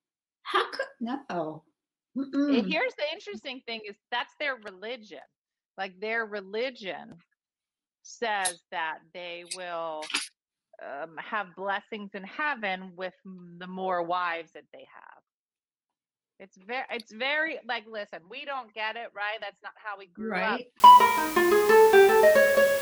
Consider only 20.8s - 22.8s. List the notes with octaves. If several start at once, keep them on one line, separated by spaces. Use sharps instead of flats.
B5
A#4
D#4
F4
G#4
A4
G4
A4
D#5
C#5
C#5